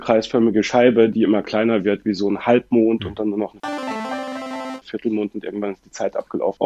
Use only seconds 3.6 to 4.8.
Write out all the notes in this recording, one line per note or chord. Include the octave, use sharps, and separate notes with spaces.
D4 D5 G5
C4
A3 E5 A5
C4
D5 G5
C5 E5
E5 A5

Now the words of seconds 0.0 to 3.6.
kreisförmige Scheibe, die immer kleiner wird, wie so ein Halbmond und dann nur noch ein